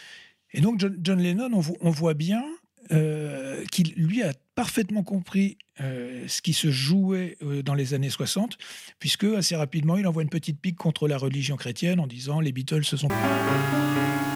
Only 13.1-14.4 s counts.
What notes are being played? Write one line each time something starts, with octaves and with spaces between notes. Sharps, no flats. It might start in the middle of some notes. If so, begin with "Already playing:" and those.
Already playing: A2 G3 G4
C#4
C#3
D4
C#3